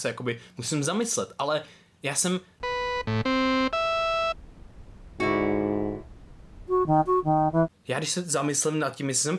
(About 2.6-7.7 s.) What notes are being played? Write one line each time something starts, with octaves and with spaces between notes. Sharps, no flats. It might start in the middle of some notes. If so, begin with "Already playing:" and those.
B4
A2
C4
E5
G#2 D3 E4 F#4
F#4
D#3
F#4
D#3
E3